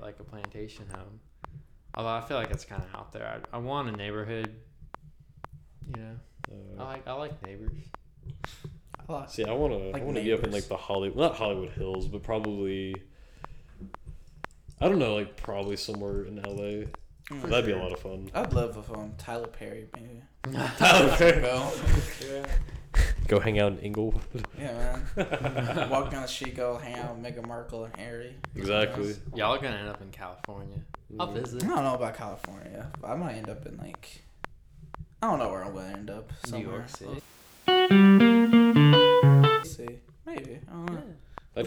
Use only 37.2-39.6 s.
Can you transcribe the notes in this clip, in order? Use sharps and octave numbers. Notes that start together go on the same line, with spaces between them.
F#4
G3
A#3
A#3
D3
B4
C#3
A4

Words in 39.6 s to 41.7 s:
see. Maybe. I don't know. I'd